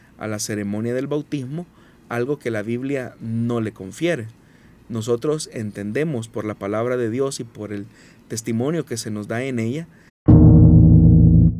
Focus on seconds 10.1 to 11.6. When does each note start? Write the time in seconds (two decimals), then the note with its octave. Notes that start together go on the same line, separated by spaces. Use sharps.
10.28 A1 E2 A#2 D#3